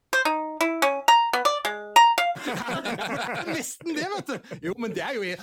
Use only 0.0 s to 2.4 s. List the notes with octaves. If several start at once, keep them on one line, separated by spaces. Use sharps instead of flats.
C5
D#4
E4
C#4
A#5
B3
D5
G#3
A#5
F5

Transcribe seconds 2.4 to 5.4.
Nesten det, vet du! Jo, men det er jo